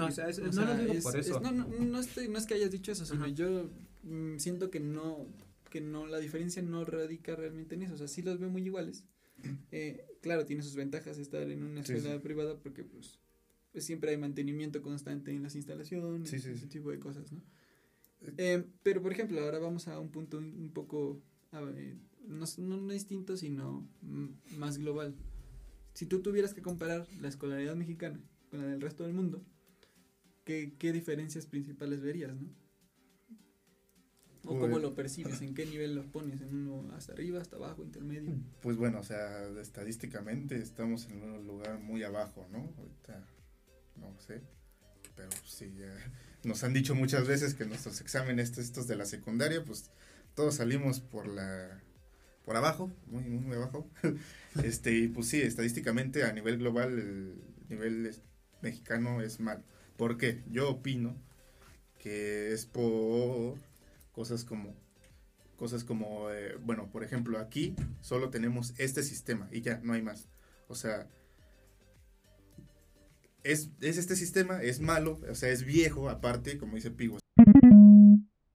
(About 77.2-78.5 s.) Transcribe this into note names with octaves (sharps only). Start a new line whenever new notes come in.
A#3
G#3
C#4
B3
G#3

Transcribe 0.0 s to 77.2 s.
No, o sea, es- no lo digo por eso. no, no, no, estoy- no es que hayas dicho eso, sino Ajá. yo mm, siento que no, que no, la diferencia no radica realmente en eso. O sea, sí los veo muy iguales. Eh, claro, tiene sus ventajas estar en una escuela sí. privada porque, pues, pues siempre hay mantenimiento constante en las instalaciones, Sí, ese tipo de cosas, ¿no? Eh, pero, por ejemplo, ahora vamos a un punto un poco, ver, no, no, distinto, sino más global. Si tú tuvieras que comparar la escolaridad mexicana con la del resto del mundo, ¿qué, qué diferencias principales verías, no? ¿O Pues- cómo lo percibes? ¿En qué nivel lo pones? ¿En uno hasta arriba, hasta abajo, intermedio? Pues bueno, o sea, estadísticamente estamos en un lugar muy abajo, ¿no? Ahorita, no sé, pero sí, ya nos han dicho muchas veces que nuestros exámenes estos de la secundaria, pues todos salimos por la por abajo, muy muy, abajo. este y pues sí, estadísticamente a nivel global el nivel es- mexicano es malo. ¿Por qué? Yo opino que es por cosas como cosas como eh, bueno, por ejemplo, aquí solo tenemos este sistema y ya no hay más. O sea, es, es este sistema, es malo, o sea, es viejo, aparte, como dice Pigo, o